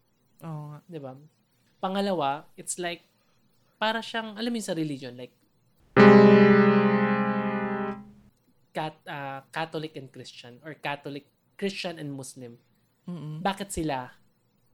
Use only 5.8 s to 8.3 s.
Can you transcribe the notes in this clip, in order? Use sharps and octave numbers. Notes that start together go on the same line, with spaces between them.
C3 G3 G#3